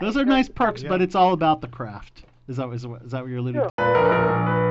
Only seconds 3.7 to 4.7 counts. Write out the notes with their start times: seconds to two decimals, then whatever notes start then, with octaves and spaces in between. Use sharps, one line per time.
3.78 A#2 B4
3.95 A#1 A#4
4.05 B4
4.11 A#1 A#4
4.29 A#1
4.46 B4